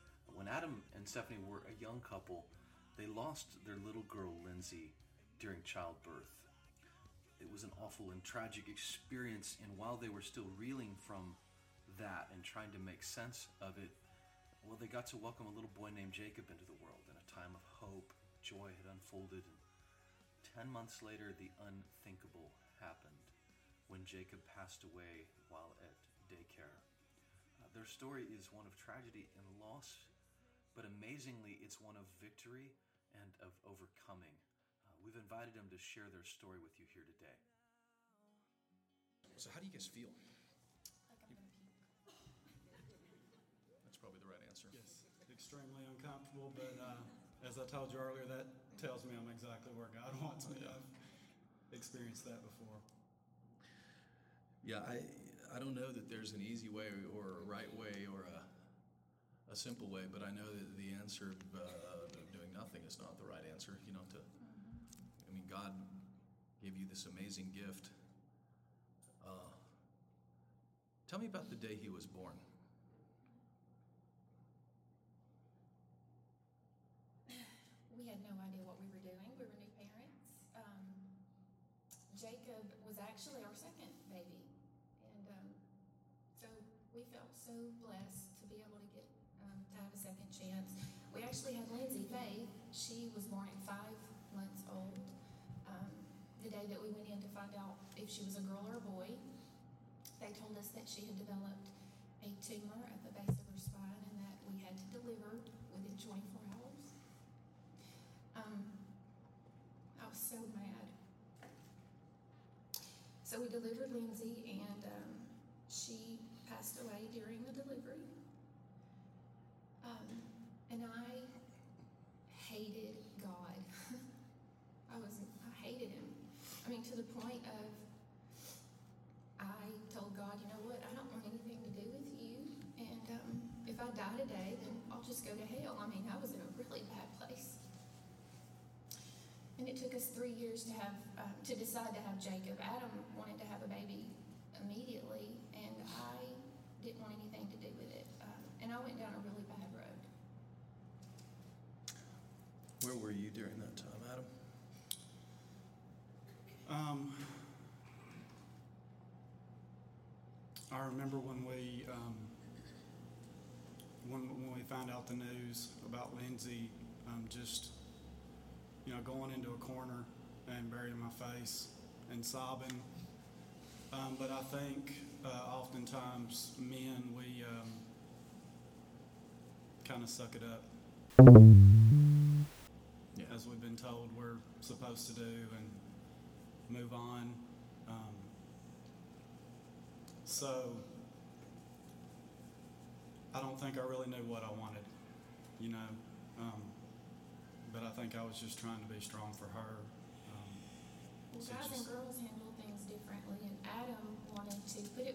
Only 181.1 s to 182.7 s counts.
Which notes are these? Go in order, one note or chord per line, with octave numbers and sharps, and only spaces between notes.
C3
B2
A2
G2
A2
D3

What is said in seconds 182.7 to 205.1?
Yeah. as we've been told we're supposed to do and move on. Um, so I don't think I really knew what I wanted, you know. Um, but I think I was just trying to be strong for her. Um, Well, So guys just- and girls handle things differently, and Adam wanted to put it